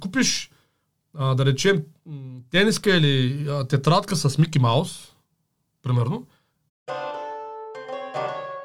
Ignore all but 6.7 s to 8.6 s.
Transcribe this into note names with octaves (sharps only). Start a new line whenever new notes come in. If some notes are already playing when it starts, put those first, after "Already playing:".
B3 C4 D4 F4
A4
C4
C4 C#5
D#3 F#3 G3 D4
C#5